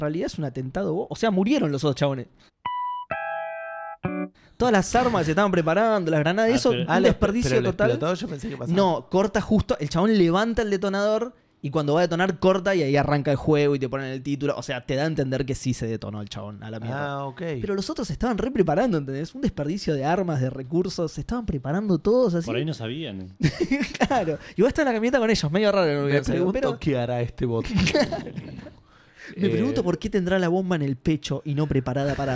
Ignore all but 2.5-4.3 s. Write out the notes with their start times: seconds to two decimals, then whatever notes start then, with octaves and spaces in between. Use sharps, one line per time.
2.66 B5
3.11 E5 G5 G#5
4.05 F#3 D4